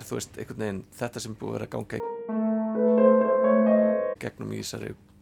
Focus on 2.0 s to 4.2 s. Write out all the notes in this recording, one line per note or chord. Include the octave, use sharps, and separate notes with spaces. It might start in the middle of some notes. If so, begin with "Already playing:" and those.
Already playing: A#4
A3
B4
C5
C5
C#5
D#5